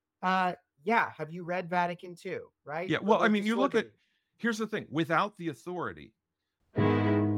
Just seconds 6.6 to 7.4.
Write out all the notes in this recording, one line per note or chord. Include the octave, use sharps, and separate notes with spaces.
G#2 D#3 G#3 B3 E4